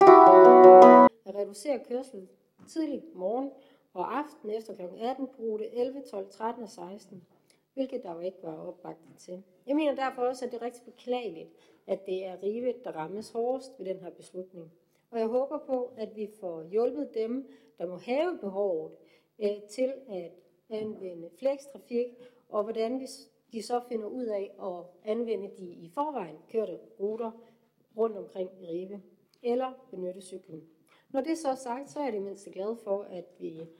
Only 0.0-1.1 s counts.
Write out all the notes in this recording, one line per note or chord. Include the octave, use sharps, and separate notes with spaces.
G4
E4 F#4
F#3
B3
F#3
B3 E4 B4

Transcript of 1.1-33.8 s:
at reducere kørsel tidlig morgen og aften efter kl. 18 på rute 11, 12, 13 og 16, hvilket der jo ikke var opbakning til. Jeg mener derfor også, at det er rigtig beklageligt, at det er Rive, der rammes hårdest ved den her beslutning. Og jeg håber på, at vi får hjulpet dem, der må have behovet øh, til at anvende flekstrafik, og hvordan vi, de så finder ud af at anvende de i forvejen kørte ruter rundt omkring i Ribe, eller benytte cyklen. Når det så er sagt, så er det mindst glad for, at vi